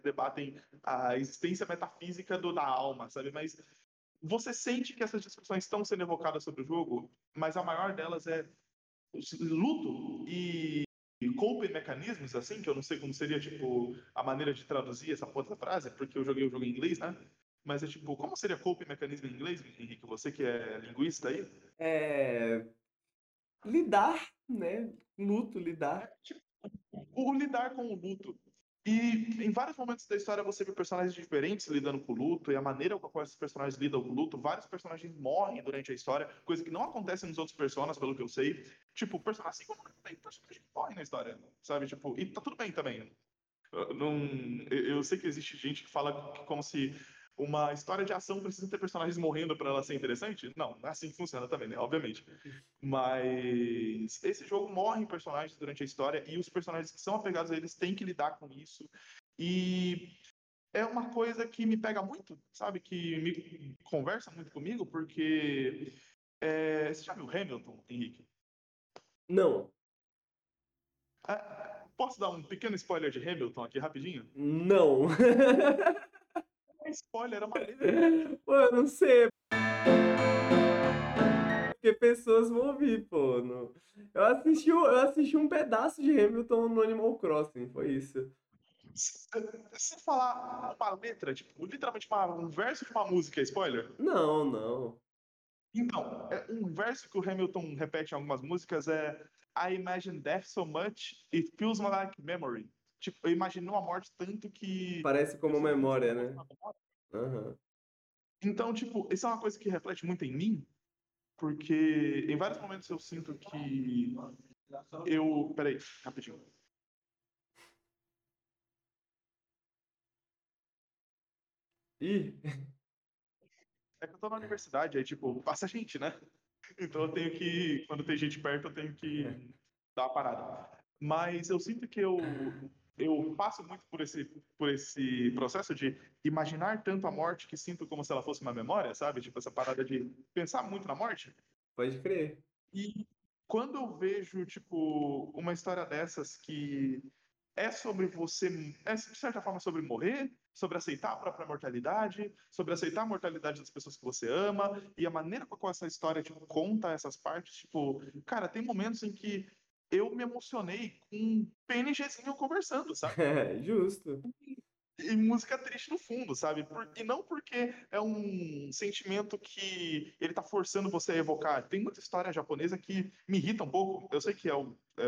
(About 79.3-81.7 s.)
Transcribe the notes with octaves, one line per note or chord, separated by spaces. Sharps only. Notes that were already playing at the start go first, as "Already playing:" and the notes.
A2 A6
F3 A3 C4 F4
A2
F3 A3 C4 F4
D2
C#3 E3 A3
A#6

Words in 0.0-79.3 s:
debatem a existência metafísica do, da alma, sabe? Mas você sente que essas discussões estão sendo evocadas sobre o jogo, mas a maior delas é luto e coping mecanismos, assim, que eu não sei como seria, tipo, a maneira de traduzir essa outra frase, porque eu joguei o jogo em inglês, né? mas é tipo, como seria coping mecanismo em inglês, Henrique? Você que é linguista aí? É... Lidar, né? Luto, lidar. O lidar com o luto. E em vários momentos da história você vê personagens diferentes lidando com o luto, e a maneira com a qual esses personagens lidam com o luto, vários personagens morrem durante a história, coisa que não acontece nos outros personagens, pelo que eu sei. Tipo, personagem assim como tem personagem que morre na história, sabe? Tipo, e tá tudo bem também. Não, eu sei que existe gente que fala como se uma história de ação precisa ter personagens morrendo para ela ser interessante. Não, não é assim que funciona também, né? Obviamente. Mas esse jogo morre personagens durante a história e os personagens que são apegados a eles têm que lidar com isso. E é uma coisa que me pega muito, sabe? Que me conversa muito comigo, porque. é, Você já viu Hamilton, Henrique? Não. Ah, Posso dar um pequeno spoiler de Hamilton aqui rapidinho? Não. É spoiler, é uma Pô, eu não sei,